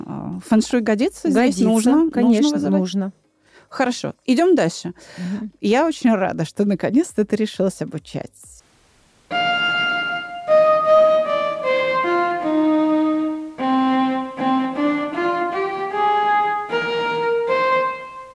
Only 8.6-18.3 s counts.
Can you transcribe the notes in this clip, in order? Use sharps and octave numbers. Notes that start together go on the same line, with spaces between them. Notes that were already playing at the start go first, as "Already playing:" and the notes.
F5
D#5
D#5
D5
C5
F4
D#4
C4
C4
D4
F4
G4
G#4
A#4
C5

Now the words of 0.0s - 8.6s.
Э, фэншуй годится? годится здесь? Нужно? Конечно, нужно. нужно. Хорошо, идем дальше. Угу. Я очень рада, что наконец-то ты решилась обучать.